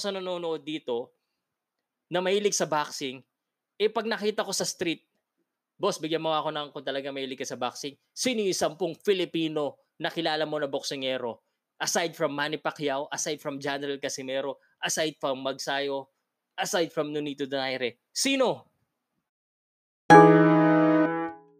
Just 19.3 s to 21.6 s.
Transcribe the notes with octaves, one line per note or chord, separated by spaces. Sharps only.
E3 D4 D#4 G#4 G#5